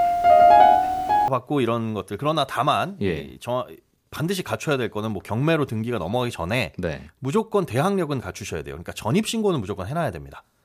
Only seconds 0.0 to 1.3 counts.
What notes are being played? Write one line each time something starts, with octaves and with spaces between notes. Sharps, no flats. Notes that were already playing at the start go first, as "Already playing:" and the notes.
Already playing: F5
F5
D#5
F5
G#5
F#5
G#5